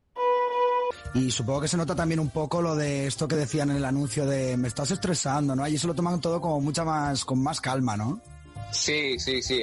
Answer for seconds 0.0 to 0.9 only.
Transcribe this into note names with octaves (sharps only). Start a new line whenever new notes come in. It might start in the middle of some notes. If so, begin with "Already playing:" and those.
B4
B4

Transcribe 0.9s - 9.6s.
y supongo que se nota también un poco lo de esto que decían en el anuncio de me estás estresando, ¿no? Allí se lo toman todo como mucha más, con más calma, ¿no? Sí, sí, sí.